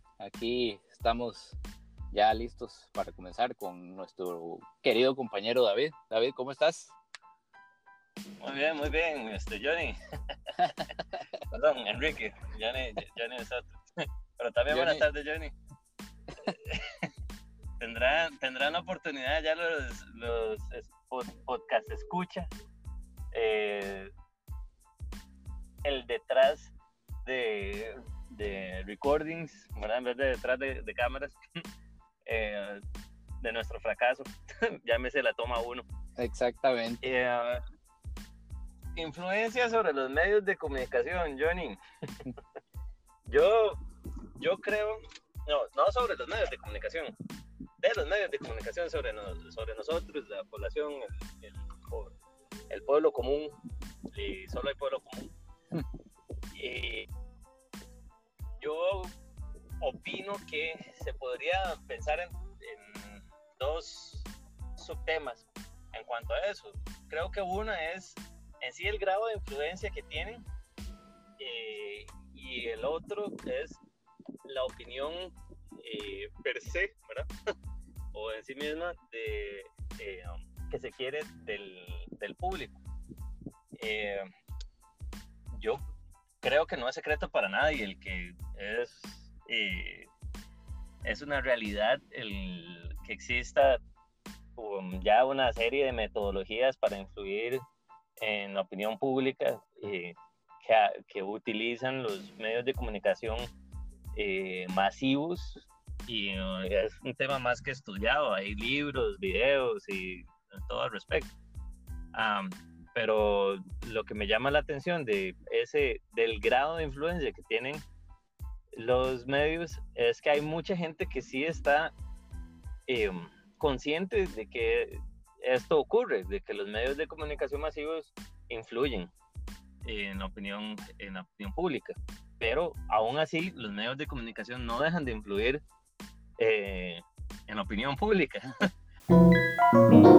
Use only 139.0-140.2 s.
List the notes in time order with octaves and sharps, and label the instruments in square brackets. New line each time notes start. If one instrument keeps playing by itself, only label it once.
[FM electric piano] C2 F3 E4 B4
G#6 B6
F5 B5
A#2 C#5
G#2 C3 E3 A#3 B3 D#4
D#4 F4 F#4 A#4 C5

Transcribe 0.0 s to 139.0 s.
Aquí estamos ya listos para comenzar con nuestro querido compañero David. David, ¿cómo estás? Muy bien, muy bien, este Johnny. Perdón, Enrique, Johnny, Johnny Pero también buenas tardes, Johnny. tendrán, tendrán oportunidad ya los, los podcast escucha eh, el detrás de, de recordings, ¿verdad? En vez de detrás de, de cámaras. Eh, de nuestro fracaso. Llámese la toma uno. Exactamente. Eh, influencia sobre los medios de comunicación, Johnny. yo, yo creo, no, no sobre los medios de comunicación, de los medios de comunicación sobre, sobre nosotros, la población, el, el, pueblo común, y solo hay pueblo común. y yo opino que se podría pensar en, dos subtemas en cuanto a eso. Creo que uno es en sí el grado de influencia que tienen eh, y el otro es la opinión eh, per se, ¿verdad? o en sí misma de, eh, que se quiere del, del público. yo creo que no es secreto para nadie el que es eh, es una realidad el que exista um, ya una serie de metodologías para influir en la opinión pública eh, que, utilizan los medios de comunicación eh, masivos y es un tema más que estudiado, hay libros, videos y todo al respecto. pero lo que me llama la atención de ese, del grado de influencia que tienen los medios es que hay mucha gente que sí está em, consciente de que esto ocurre, de que los medios de comunicación masivos influyen en la opinión, en la opinión pública. Pero aún así, los medios de comunicación no dejan de influir eh, en la opinión pública.